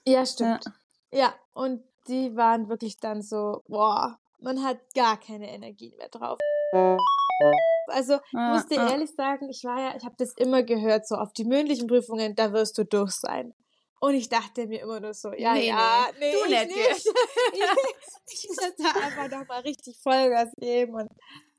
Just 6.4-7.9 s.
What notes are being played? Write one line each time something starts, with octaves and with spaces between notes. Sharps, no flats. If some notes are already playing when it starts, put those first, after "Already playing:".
Already playing: D5
F#3
B5
C#6
C#6
F#5
D3 D5
F#5
E5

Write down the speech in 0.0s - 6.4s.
Ja, stimmt. Ja, ja. und die waren wirklich dann so, boah, man hat gar keine Energie mehr drauf.